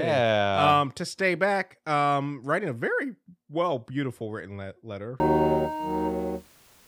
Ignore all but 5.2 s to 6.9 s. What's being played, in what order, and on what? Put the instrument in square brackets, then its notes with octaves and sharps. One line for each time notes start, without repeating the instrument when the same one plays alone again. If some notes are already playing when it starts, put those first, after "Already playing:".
Already playing: [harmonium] D#2 D#3 F#3 D#4
D#2 D#3 F#3